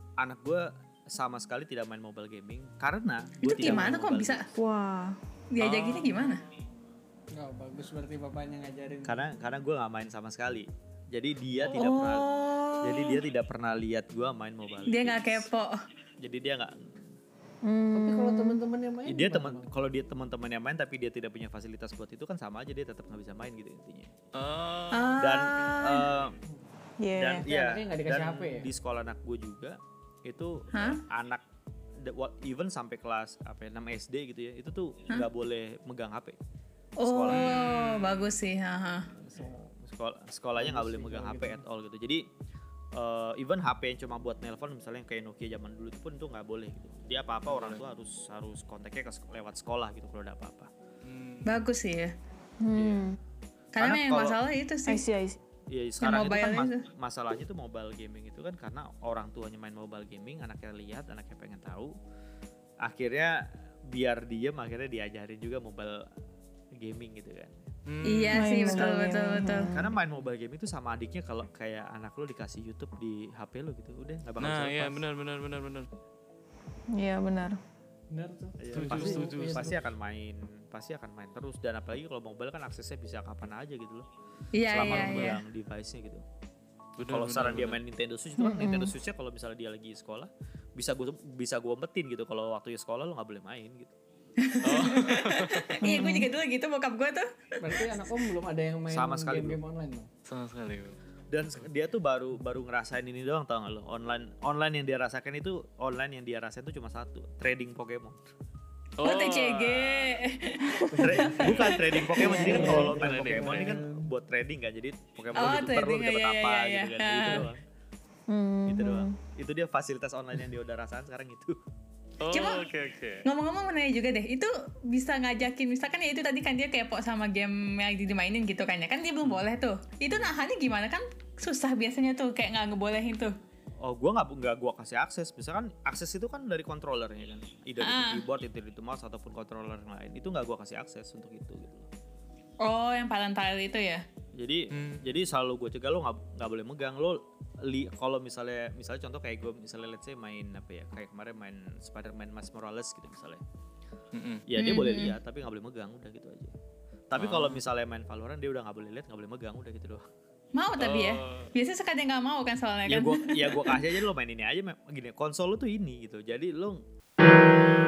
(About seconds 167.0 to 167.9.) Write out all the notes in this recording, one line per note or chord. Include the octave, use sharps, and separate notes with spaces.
D#3 E3 F#3